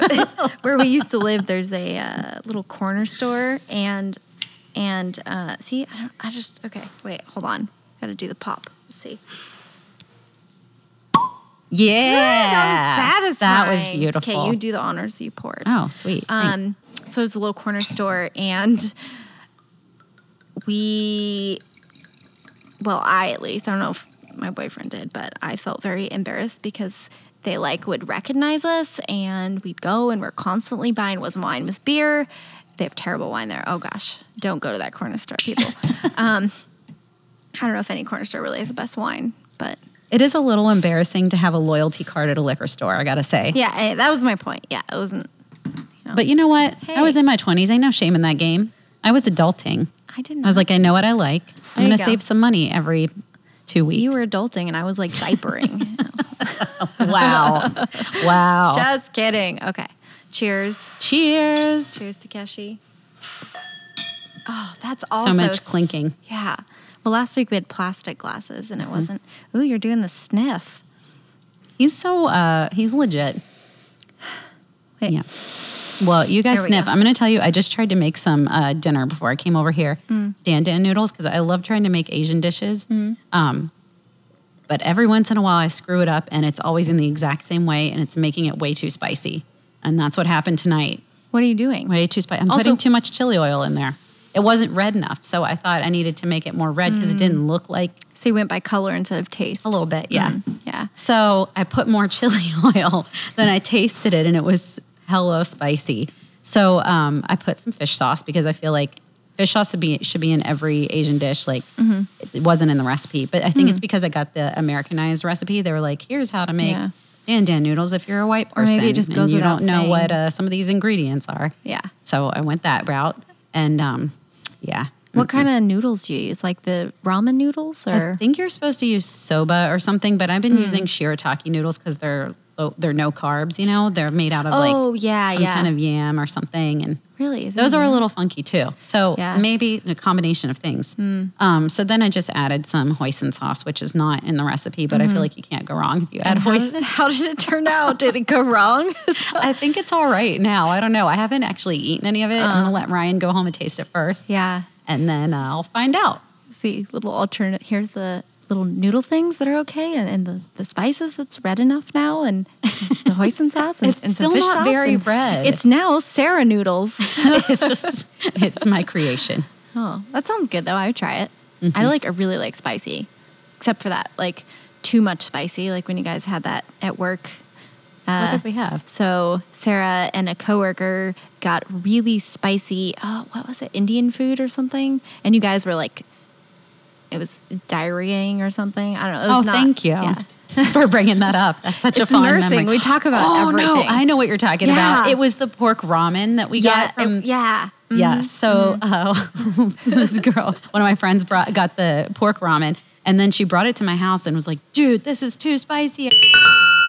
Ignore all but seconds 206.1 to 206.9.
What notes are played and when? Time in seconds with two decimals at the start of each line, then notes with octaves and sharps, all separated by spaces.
206.11 F#7
206.23 E7
206.34 F#6
206.45 F6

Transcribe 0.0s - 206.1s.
where we used to live, there's a uh, little corner store, and and uh, see, I, don't, I just okay. Wait, hold on. Got to do the pop. Let's see. Yeah, Satisfying. that was beautiful. Okay, you do the honors. You poured. Oh, sweet. Thanks. Um, so it's a little corner store, and we, well, I at least, I don't know if my boyfriend did, but I felt very embarrassed because they like would recognize us, and we'd go, and we're constantly buying was wine, was beer. They have terrible wine there. Oh gosh, don't go to that corner store, people. um, I don't know if any corner store really has the best wine, but It is a little embarrassing to have a loyalty card at a liquor store, I gotta say. yeah, eh, that was my point. Yeah, it wasn't. But you know what? I was in my 20s. I no shame in that game. I was adulting. I didn't. Know. I was like, I know what I like. I'm going to go. save some money every two weeks. you were adulting, and I was like diapering. wow. wow. Just kidding. Okay. Cheers. Cheers. Cheers, Takeshi. Oh, that's also so much clinking. Yeah. Well, last week we had plastic glasses, and it wasn't. Ooh, you're doing the sniff. He's so, uh, he's legit. Wait. Yeah. Well, you guys sniff. go. I'm going to tell you, I just tried to make some uh, dinner before I came over here. Mm. Dan Dan noodles, because I love trying to make Asian dishes. Um, but every once in a while, I screw it up, and it's always in the exact same way, and it's making it way too spicy. And that's what happened tonight. What are you doing? Way too spicy. I'm Also- putting too much chili oil in there. It wasn't red enough, so I thought I needed to make it more red because it didn't look like So you went by color instead of taste. a little bit. Yeah. Mm, yeah. So I put more chili oil, then I tasted it, and it was hella spicy. So um, I put some fish sauce because I feel like fish sauce should be should be in every Asian dish. Like Mm-hmm. it wasn't in the recipe, but I think it's because I got the Americanized recipe. They were like, "Here's how to make Yeah. dan dan noodles if you're a white Or person, maybe it just goes and you don't know saying. what uh, some of these ingredients are." Yeah. So I went that route, and um, yeah. What mm-hmm. kind of noodles do you use? Like the ramen noodles, or I think you're supposed to use soba or something, but I've been mm. using shirataki noodles because they're oh, they're no carbs. You know, they're made out of Oh, like yeah, some yeah. kind of yam or something, and really? Those are a little funky too. So Yeah. Maybe a combination of things. Um, so then I just added some hoisin sauce, which is not in the recipe, but I Mm-hmm. feel like you can't go wrong if you add And how, hoisin. did, how did it turn out? Did it go wrong? I think it's all right now. I don't know. I haven't actually eaten any of it. I'm gonna let Ryan go home and taste it first, Uh. yeah. and then uh, I'll find out. See, little alternate. Here's the little noodle things that are okay, and, and the, the spices that's red enough now, and the hoisin sauce. And, It's and still not very red. It's now Sarah noodles. it's just it's my creation. oh, that sounds good though. I would try it. Mm-hmm. I like. I really like spicy, except for that like too much spicy. Like when you guys had that at work. what Uh, did we have? So Sarah and a coworker got really spicy. Oh, what was it? Indian food or something? And you guys were like, it was diarrheaing or something. I don't know. It Oh, not- thank you Yeah. for bringing that up. That's such a It's fun nursing. memory. We talk about oh, no. I know what you're talking about. It was the pork ramen that we Yeah. got from. it- yeah. Yeah. So uh, this girl, one of my friends, brought got the pork ramen, and then she brought it to my house and was like, "Dude, this is too spicy.